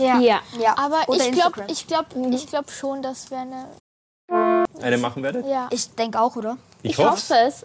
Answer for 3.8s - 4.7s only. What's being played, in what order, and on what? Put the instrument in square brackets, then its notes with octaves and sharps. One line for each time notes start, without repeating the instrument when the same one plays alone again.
[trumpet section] A3 F4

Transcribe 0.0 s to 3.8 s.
Ja. Ja. Aber Oder ich glaube ich glaub, ich glaub schon, dass wir eine.